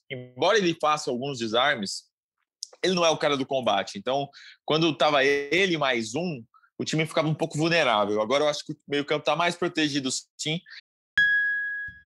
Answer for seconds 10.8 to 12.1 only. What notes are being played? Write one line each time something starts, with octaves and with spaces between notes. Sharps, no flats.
G#6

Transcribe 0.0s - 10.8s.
Embora ele faça alguns desarmes, ele não é o cara do combate. Então, quando estava ele mais um, o time ficava um pouco vulnerável. Agora eu acho que o meio-campo está mais protegido, sim,